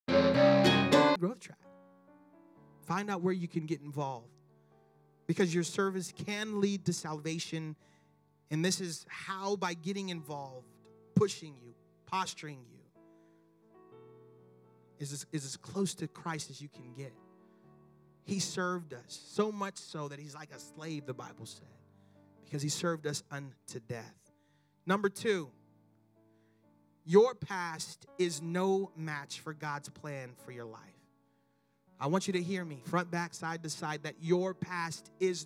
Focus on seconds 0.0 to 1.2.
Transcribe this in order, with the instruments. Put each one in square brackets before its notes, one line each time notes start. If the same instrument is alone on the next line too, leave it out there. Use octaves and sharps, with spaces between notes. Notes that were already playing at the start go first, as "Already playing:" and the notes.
[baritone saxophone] F2 [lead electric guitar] G#3 C4 [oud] C#5
[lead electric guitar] C2 [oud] C3 D5 [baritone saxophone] C#4
[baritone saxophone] F#2 [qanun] F#4 D#5 G#5
[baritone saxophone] D3 [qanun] C#4 D4 B4 [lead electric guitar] C5